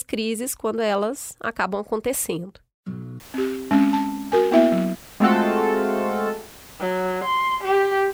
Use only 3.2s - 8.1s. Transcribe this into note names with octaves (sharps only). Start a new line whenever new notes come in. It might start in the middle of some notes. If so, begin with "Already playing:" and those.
C4 G4
G#3 C4 C#4
A5
F#4 A#4 G#5
A#3 B3 E4 E5
F#3
G#3 A3 C4 F4 F#4 A4
F#3
C6
G4